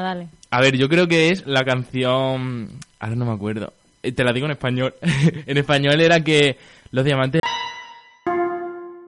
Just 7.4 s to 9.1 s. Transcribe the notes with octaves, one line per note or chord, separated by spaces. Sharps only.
A#5 B5
F4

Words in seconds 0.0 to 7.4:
dale. A ver, yo creo que es la canción... Ahora no me acuerdo. Eh, Te la digo en español. en español era que los diamantes